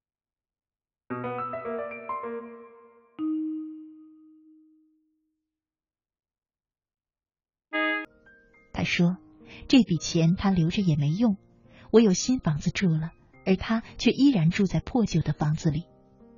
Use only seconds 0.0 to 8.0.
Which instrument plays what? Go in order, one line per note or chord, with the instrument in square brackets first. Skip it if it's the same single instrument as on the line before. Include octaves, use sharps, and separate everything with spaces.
[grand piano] B2
B3
E6
E5
A#3
D5
D7
C6
A#3
[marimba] D#4
[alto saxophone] D#4 [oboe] G#4